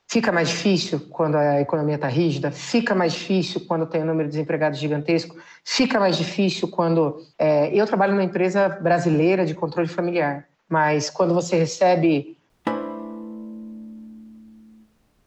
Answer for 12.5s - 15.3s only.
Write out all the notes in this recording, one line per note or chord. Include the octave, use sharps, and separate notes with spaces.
A3 D4 E4 B4 C5 G#5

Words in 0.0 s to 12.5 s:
Fica mais difícil quando a economia está rígida, fica mais difícil quando tem um número de desempregados gigantesco, fica mais difícil quando. É, eu trabalho numa empresa brasileira de controle familiar, mas quando você recebe